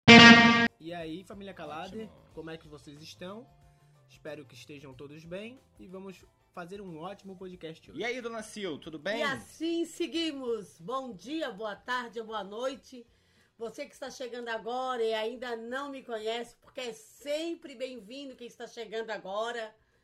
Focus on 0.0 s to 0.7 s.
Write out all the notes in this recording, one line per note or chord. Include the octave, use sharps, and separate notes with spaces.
A#3
A#3